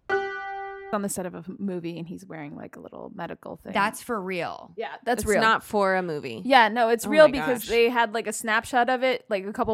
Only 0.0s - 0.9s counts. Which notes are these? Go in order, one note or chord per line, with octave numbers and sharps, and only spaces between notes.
G4 F#6